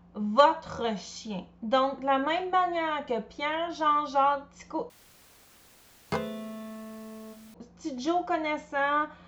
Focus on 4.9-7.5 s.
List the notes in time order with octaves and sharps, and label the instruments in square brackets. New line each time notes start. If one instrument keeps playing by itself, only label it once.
[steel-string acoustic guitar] A3 [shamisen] G#4 B4 C5